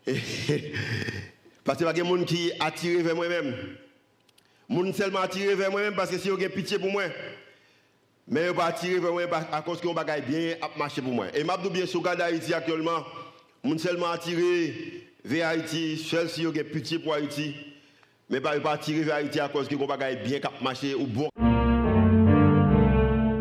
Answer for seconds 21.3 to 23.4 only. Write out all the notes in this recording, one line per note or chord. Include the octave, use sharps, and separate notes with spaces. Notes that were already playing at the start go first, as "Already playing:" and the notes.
C2 A#2 A#3
F#2 D#3 A3
G2 D3 A#3
C2 A#2 A3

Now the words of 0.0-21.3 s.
parce que il y a des gens qui attirent vers moi-même. Moun seulement attiré vers moi-même parce que si vous avez pitié pour moi. Mais vous pas attiré vers moi à cause qu'on bagaille bien à marcher pour moi. Et m'a bien sur Haïti actuellement. Moun seulement attiré vers Haïti, seul si avez pitié pour Haïti. Mais pas pas attiré vers Haïti à cause qu'on bagaille bien cap marcher ou bon